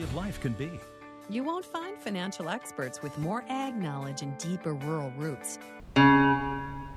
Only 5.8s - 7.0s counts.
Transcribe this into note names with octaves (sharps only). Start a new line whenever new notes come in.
C#3